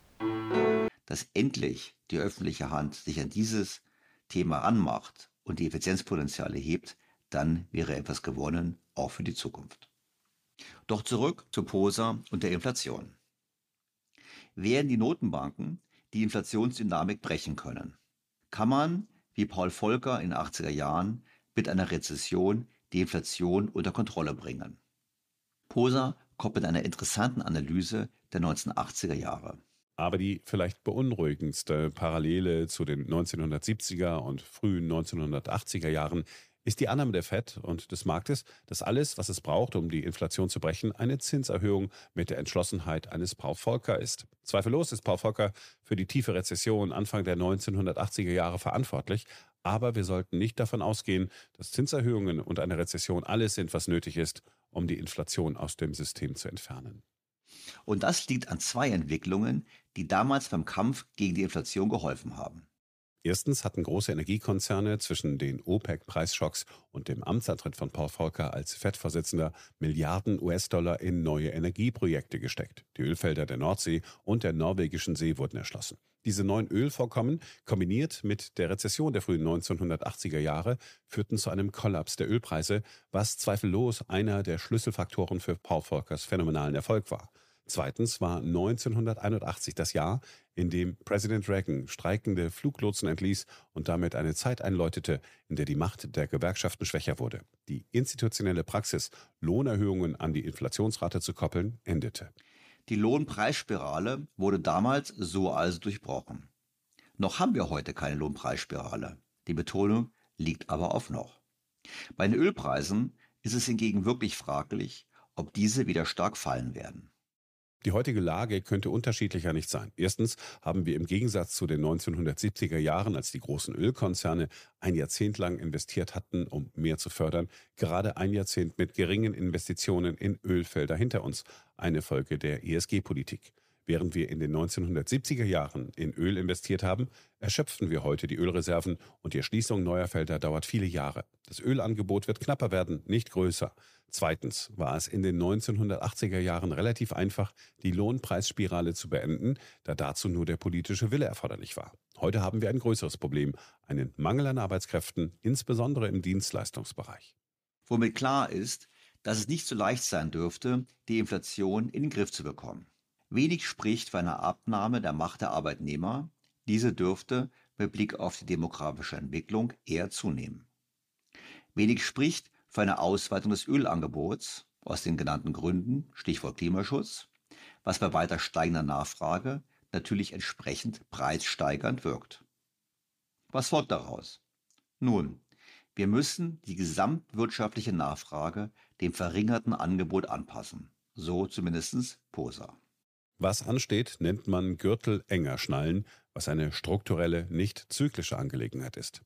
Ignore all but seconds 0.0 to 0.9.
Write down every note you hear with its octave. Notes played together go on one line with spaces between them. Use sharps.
A2
F#3 A3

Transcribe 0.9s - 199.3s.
dass endlich die öffentliche Hand sich an dieses Thema anmacht und die Effizienzpotenziale hebt, dann wäre etwas gewonnen, auch für die Zukunft. Doch zurück zu Posa und der Inflation. Werden die Notenbanken die Inflationsdynamik brechen können? Kann man, wie Paul Volcker in den 80er Jahren, mit einer Rezession die Inflation unter Kontrolle bringen? Posa kommt mit einer interessanten Analyse der 1980er Jahre. Aber die vielleicht beunruhigendste Parallele zu den 1970er und frühen 1980er Jahren ist die Annahme der FED und des Marktes, dass alles, was es braucht, um die Inflation zu brechen, eine Zinserhöhung mit der Entschlossenheit eines Paul Volcker ist. Zweifellos ist Paul Volcker für die tiefe Rezession Anfang der 1980er Jahre verantwortlich, aber wir sollten nicht davon ausgehen, dass Zinserhöhungen und eine Rezession alles sind, was nötig ist, um die Inflation aus dem System zu entfernen. Und das liegt an zwei Entwicklungen, die damals beim Kampf gegen die Inflation geholfen haben. Erstens hatten große Energiekonzerne zwischen den OPEC-Preisschocks und dem Amtsantritt von Paul Volcker als FED-Vorsitzender Milliarden US-Dollar in neue Energieprojekte gesteckt. Die Ölfelder der Nordsee und der norwegischen See wurden erschlossen. Diese neuen Ölvorkommen, kombiniert mit der Rezession der frühen 1980er Jahre, führten zu einem Kollaps der Ölpreise, was zweifellos einer der Schlüsselfaktoren für Paul Volckers phänomenalen Erfolg war. Zweitens war 1981 das Jahr, in dem Präsident Reagan streikende Fluglotsen entließ und damit eine Zeit einläutete, in der die Macht der Gewerkschaften schwächer wurde. Die institutionelle Praxis, Lohnerhöhungen an die Inflationsrate zu koppeln, endete. Die Lohnpreisspirale wurde damals so also durchbrochen. Noch haben wir heute keine Lohnpreisspirale. Die Betonung liegt aber auf noch. Bei den Ölpreisen ist es hingegen wirklich fraglich, ob diese wieder stark fallen werden. Die heutige Lage könnte unterschiedlicher nicht sein. Erstens haben wir im Gegensatz zu den 1970er Jahren, als die großen Ölkonzerne ein Jahrzehnt lang investiert hatten, um mehr zu fördern, gerade ein Jahrzehnt mit geringen Investitionen in Ölfelder hinter uns, eine Folge der ESG-Politik. Während wir in den 1970er Jahren in Öl investiert haben, erschöpfen wir heute die Ölreserven und die Erschließung neuer Felder dauert viele Jahre. Das Ölangebot wird knapper werden, nicht größer. Zweitens war es in den 1980er Jahren relativ einfach, die Lohnpreisspirale zu beenden, da dazu nur der politische Wille erforderlich war. Heute haben wir ein größeres Problem, einen Mangel an Arbeitskräften, insbesondere im Dienstleistungsbereich. Womit klar ist, dass es nicht so leicht sein dürfte, die Inflation in den Griff zu bekommen. Wenig spricht für eine Abnahme der Macht der Arbeitnehmer. Diese dürfte mit Blick auf die demografische Entwicklung eher zunehmen. Wenig spricht für eine Ausweitung des Ölangebots aus den genannten Gründen, Stichwort Klimaschutz, was bei weiter steigender Nachfrage natürlich entsprechend preissteigernd wirkt. Was folgt daraus? Nun, Wir müssen die gesamtwirtschaftliche Nachfrage dem verringerten Angebot anpassen. So zumindest Posa. Was ansteht, nennt man Gürtel enger schnallen, was eine strukturelle, nicht zyklische Angelegenheit ist.